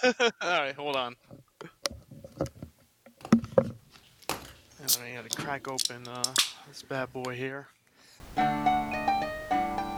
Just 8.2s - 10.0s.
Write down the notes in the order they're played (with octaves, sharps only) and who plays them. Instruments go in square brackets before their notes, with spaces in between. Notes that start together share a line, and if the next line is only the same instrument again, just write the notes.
[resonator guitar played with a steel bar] D3 A3 D4 F#5
F#5
D#5
G5
D#5
A2 G3 D4 F#5
G5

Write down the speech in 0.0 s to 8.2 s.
all right, hold on. And I got to crack open uh, this bad boy here.